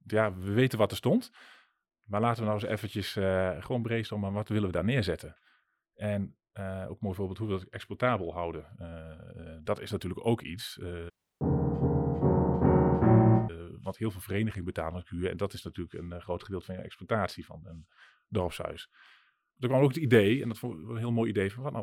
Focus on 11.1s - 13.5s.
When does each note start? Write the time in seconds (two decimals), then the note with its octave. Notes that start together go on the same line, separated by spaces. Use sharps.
11.41 F1 D#2 C#3
11.81 F1 D#2 C#3
12.21 F1 D#2 C#3 F#3
12.61 F1 D#2 C#3 F#3
13.02 A#1 A2 F#3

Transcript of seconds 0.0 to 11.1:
Ja, we weten wat er stond. Maar laten we nou eens eventjes gewoon brainstormen. Wat willen we daar neerzetten? En ook mooi voorbeeld hoe we dat exploitabel houden. dat is natuurlijk ook iets.